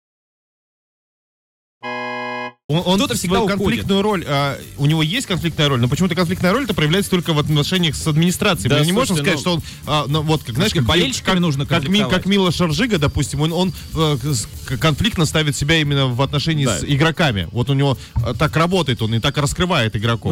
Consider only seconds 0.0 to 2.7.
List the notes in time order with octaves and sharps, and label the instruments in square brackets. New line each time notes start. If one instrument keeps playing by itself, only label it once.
[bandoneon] B2 G#5 B5 C6